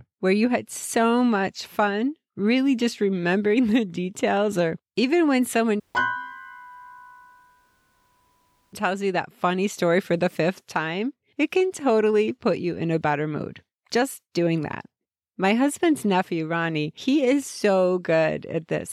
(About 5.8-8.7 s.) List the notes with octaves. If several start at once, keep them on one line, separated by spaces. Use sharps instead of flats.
B5 C6 F#6 G6